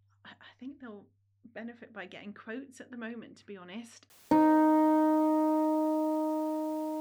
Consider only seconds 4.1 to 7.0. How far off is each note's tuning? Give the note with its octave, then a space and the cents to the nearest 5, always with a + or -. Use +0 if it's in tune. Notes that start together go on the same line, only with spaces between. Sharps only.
D#4 -5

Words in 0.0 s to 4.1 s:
I think they'll benefit by getting quotes at the moment to be honest.